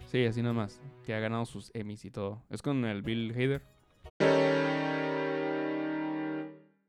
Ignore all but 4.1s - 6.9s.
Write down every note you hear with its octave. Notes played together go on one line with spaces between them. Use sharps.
D#3 G3 C#4 D#4 A4 C#5